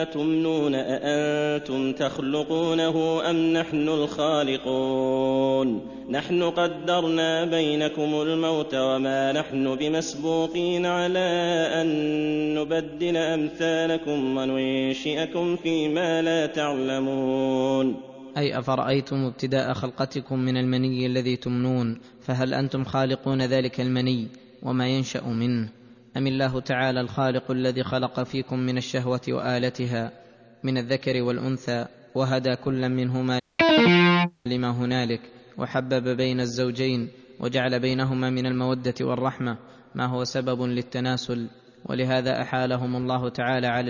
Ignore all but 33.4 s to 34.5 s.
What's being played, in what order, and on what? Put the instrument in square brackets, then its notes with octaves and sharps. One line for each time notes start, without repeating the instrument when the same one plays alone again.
[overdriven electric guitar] E4
D#4
A#3
F3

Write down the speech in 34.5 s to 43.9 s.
لما هنالك وحبب بين الزوجين وجعل بينهما من المودة والرحمة ما هو سبب للتناسل ولهذا أحالهم الله تعالى على